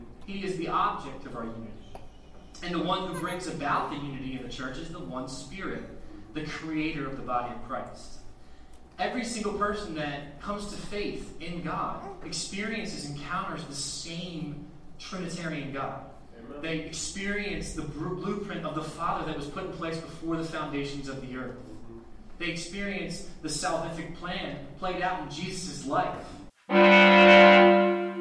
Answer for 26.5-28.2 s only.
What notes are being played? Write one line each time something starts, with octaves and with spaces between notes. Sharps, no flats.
G3 B3 C4 D4 F4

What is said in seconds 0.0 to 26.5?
He is the object of our unity. And the one who brings about the unity in the church is the one Spirit, the creator of the body of Christ. Every single person that comes to faith in God experiences, encounters the same Trinitarian God. Amen. They experience the blueprint of the Father that was put in place before the foundations of the earth. They experience the salvific plan played out in Jesus' life